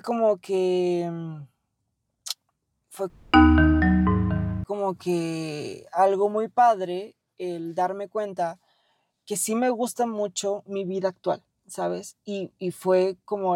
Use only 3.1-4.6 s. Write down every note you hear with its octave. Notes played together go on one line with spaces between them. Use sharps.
D#2 B3 D#4
D#3
F#3
G#2
D#3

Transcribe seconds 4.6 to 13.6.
como que algo muy padre el darme cuenta que sí me gusta mucho mi vida actual, ¿sabes? Y, y fue como